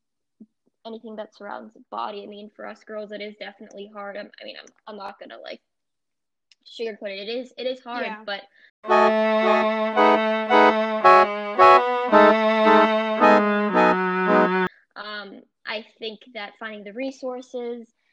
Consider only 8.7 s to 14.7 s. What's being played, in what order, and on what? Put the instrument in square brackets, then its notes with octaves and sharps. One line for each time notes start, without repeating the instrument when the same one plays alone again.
[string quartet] A3 [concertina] F#4 A4 D#5 G#5
[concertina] F#4 A4 D#5 G#5
[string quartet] A3 [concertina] D#4 G#4 B4 F#5
[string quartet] A3 [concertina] D#4 G#4 B4 F#5
[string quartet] G#3 [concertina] F#4 C#5 E5 G#5
[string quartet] B3 [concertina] F#4 C#5 E5 G#5
[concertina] G#3 D#4 A4 [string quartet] A3
[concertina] G#3 D#4 A4
[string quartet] G#3 [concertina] B3 D#4 A4 D#5 G#5
[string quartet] F#3 [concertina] B3 D#4 A4 D#5 G#5
[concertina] G#3 B3 D#4